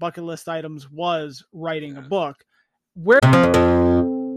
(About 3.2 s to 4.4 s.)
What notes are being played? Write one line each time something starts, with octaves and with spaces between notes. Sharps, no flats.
C3
F3
F2
F2